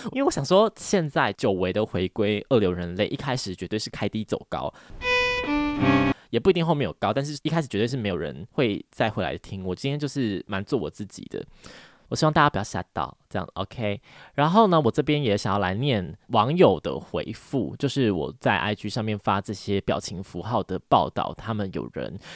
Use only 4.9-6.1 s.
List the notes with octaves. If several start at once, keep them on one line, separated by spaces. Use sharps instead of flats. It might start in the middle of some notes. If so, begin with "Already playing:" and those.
B4
D4
G2 C3 C#4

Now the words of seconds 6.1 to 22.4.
也不一定后面有高，但是一开始绝对是没有人会再回来听。我今天就是蛮做我自己的。我希望大家不要吓到，这样 OK。然后呢，我这边也想要来念网友的回复，就是我在 IG 上面发这些表情符号的报道，他们有人